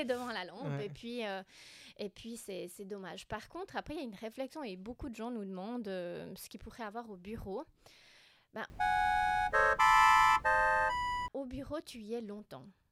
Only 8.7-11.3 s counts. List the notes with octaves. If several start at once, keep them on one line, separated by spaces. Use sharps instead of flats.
F#5 G#5
A4 C5 C#5 D#5
A5 B5 C6 D6 E6
C5 D#5 A5
B5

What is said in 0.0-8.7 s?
devant la lampe et puis, euh, et puis c'est, dommage. Par contre, après, il y a une réflexion et beaucoup de gens nous demandent euh, ce qu'il pourrait avoir au bureau. Ben,